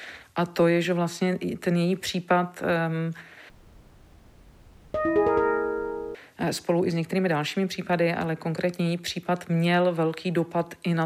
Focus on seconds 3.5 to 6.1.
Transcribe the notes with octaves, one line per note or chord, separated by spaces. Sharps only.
D#5
E4
G#4
A#4
A#4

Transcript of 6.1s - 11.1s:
spolu i s některými dalšími případy, ale konkrétně její případ měl velký dopad i na